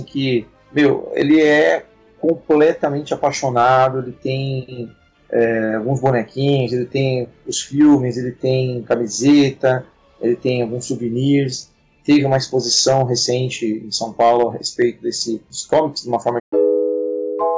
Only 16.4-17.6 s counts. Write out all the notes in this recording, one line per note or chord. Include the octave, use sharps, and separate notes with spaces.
D#4 G#4 B4 D#5
B4 E5 G#5 C6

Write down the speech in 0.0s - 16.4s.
que, meu, ele é completamente apaixonado, ele tem é, alguns bonequinhos, ele tem os filmes, ele tem camiseta, ele tem alguns souvenirs. Teve uma exposição recente em São Paulo a respeito desse, dos cómics de uma forma